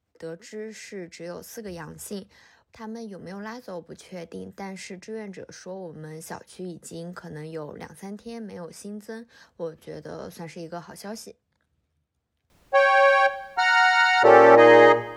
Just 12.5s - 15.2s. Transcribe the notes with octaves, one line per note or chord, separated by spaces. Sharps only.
C#5 G5
F#5 A#5 F6
A#2 C#4 G4 A4
D#4 G#4 D#5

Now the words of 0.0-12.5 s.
得知是只有四个阳性。他们有没有拉走不确定，但是志愿者说我们小区已经可能有两三天没有新增，我觉得算是一个好消息。